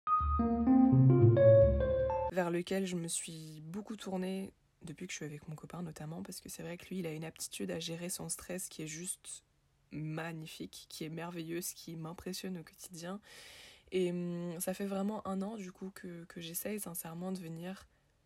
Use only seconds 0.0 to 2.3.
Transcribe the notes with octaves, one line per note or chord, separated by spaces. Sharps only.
D#6
D2
A#3
C4
C3
F4
A2
C#5
C#2
C5
A5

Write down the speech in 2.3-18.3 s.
vers lequel je me suis beaucoup tournée depuis que je suis avec mon copain notamment, parce que c'est vrai que lui, il a une aptitude à gérer son stress qui est juste magnifique, qui est merveilleuse, qui m'impressionne au quotidien. Et hum, ça fait vraiment un an du coup que, que j'essaye sincèrement de venir